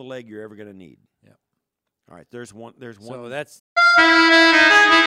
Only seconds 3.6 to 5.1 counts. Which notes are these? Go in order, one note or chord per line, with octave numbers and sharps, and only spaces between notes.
F5
E4
E4
D#4
G#4
E4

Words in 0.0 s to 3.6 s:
the leg you're ever going to need. Yep. All right. There's one. There's one. So that's